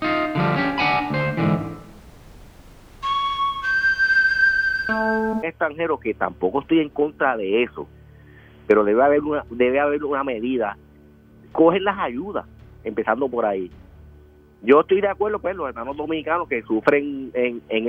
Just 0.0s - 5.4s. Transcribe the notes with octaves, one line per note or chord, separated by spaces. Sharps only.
D#4 F4
D3 F3 G3
C#4 G4
D4 F#5 G#5 B5
D2 C5
G#2 B2 D3 E3
C#6
G6
A3